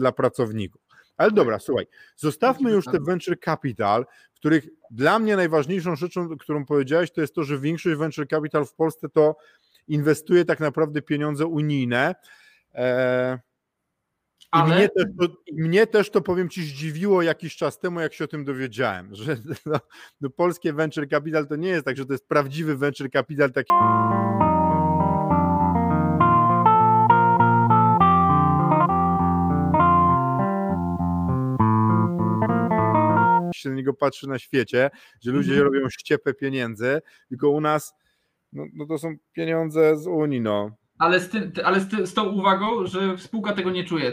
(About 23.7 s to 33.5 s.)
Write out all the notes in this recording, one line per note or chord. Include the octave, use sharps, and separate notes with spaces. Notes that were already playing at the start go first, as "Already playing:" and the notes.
Already playing: G3 F4
A2
G3
F2 D#4
D#3
G3
F2 D4
F2
A#3
D#3
A#2 F4
F3
A4
A#2
F3 A#4
A#2 A#4
F3 A4
F2 G4
D3
F3
D#4
F4
F2 G4
F2
D3
D#4
F2 F4
C3
G3
F2
F2
C3
A2
F3
A2
A3
F3 A#3
A3
A2
D#4
F3
A#4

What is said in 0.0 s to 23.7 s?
dla pracowników. Ale dobra, słuchaj, zostawmy już te venture capital, których dla mnie najważniejszą rzeczą, którą powiedziałeś, to jest to, że większość venture capital w Polsce to inwestuje tak naprawdę pieniądze unijne. E, ale... Mnie, też to, mnie też to, powiem Ci, zdziwiło jakiś czas temu, jak się o tym dowiedziałem, że no, no, polskie venture capital to nie jest tak, że to jest prawdziwy venture capital, tak